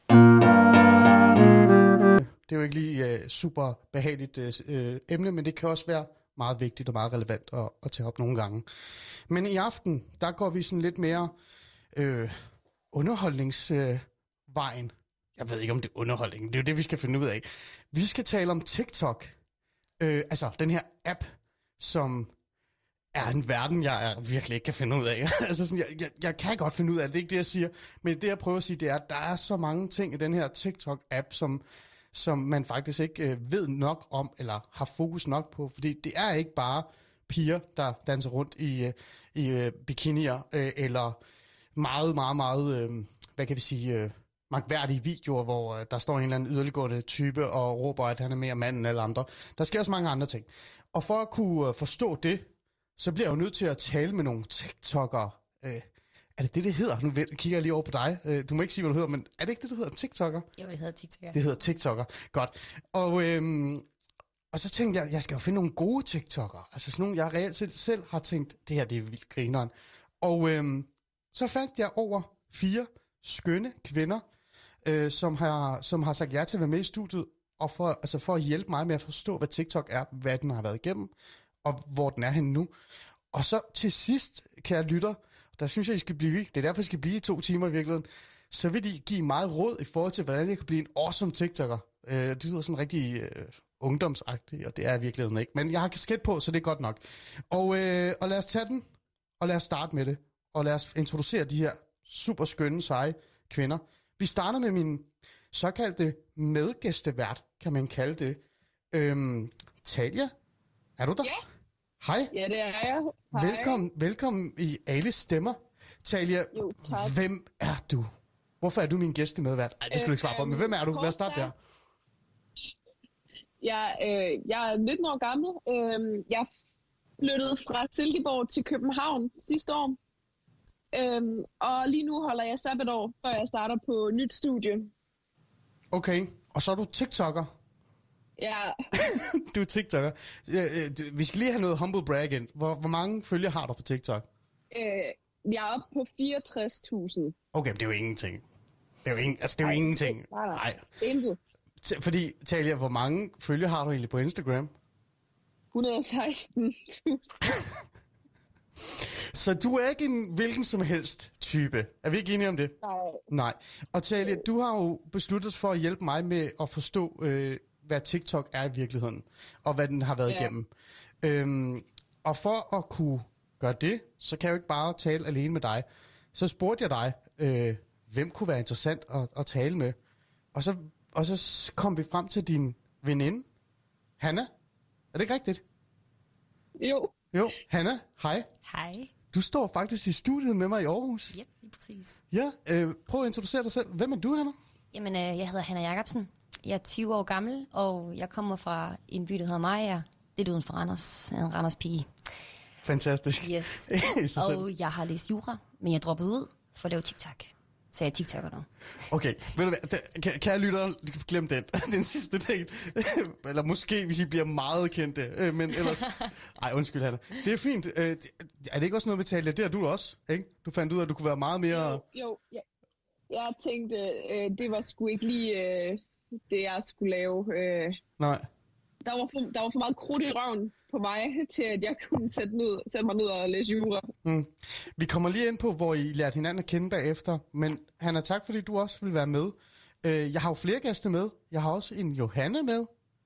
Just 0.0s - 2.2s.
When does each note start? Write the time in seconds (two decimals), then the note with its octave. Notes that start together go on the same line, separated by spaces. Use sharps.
0.09 A#2 C4
0.14 A#3
0.41 G2 A#3
0.73 G2
1.05 G2
1.36 A#2 G#3
1.67 G3
1.99 G#3
2.02 G3